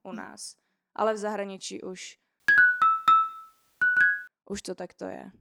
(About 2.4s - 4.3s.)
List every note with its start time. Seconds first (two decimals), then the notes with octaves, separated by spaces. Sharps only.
2.48 G#6
2.58 F#6
2.82 E6
3.08 E6
3.81 F#6
3.97 F#6
4.01 G#6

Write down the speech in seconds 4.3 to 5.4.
už to takto je.